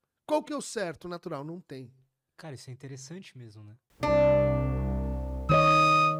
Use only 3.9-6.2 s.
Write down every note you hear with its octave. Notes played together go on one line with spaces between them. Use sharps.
C2 D4
D#3 C#5 D#5 D#6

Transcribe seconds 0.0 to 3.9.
Qual que é o certo natural? Não tem. Cara, isso é interessante mesmo, né?